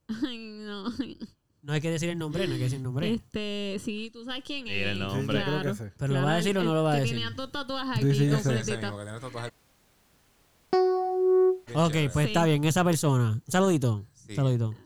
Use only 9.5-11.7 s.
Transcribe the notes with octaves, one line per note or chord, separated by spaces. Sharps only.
F#4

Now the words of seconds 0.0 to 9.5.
ay, no. No hay que decir el nombre, no hay que decir el nombre. Este, sí, tú sabes quién es. Mira el Sí, nombre. que sí. ¿Pero lo va a decir o no lo va a que decir? Tenía dos tatuajes Sí, aquí sí, yo sé. Ese completitas.